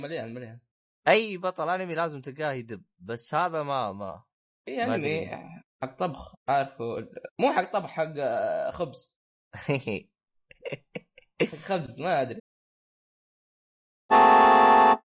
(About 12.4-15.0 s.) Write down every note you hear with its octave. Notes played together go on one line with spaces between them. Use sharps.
A3 A#3 C4 F#4 G#4 A5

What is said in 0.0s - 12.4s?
مليان مليان. أي بطل أنمي لازم تلقاه يدب بس هذا ما ما اي أنمي حق طبخ عارفه؟ مو حق طبخ حق خبز. خبز ما أدري.